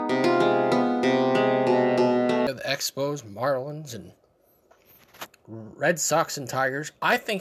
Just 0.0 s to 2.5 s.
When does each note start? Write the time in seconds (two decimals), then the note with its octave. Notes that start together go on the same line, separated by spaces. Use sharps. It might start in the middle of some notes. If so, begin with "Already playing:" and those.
Already playing: G#3 B3 D#4
0.09 C3
0.24 F4
0.40 G#3
0.72 B3
1.03 C3
1.35 G#3
1.67 B2
1.98 B2
2.29 A3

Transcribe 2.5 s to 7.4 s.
of the Expos, Marlins, and Red Sox and Tigers, I think